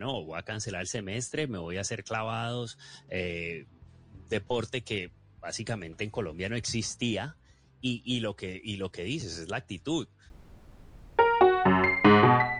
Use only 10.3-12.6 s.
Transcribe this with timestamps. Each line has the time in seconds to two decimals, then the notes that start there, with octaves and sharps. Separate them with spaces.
11.19 A#4
11.41 F#4
11.65 F#2
11.84 C7
12.05 G#2
12.23 B2
12.40 B6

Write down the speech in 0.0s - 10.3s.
no, voy a cancelar el semestre, me voy a hacer clavados, eh, deporte que básicamente en Colombia no existía y, y lo que, y lo que dices es la actitud.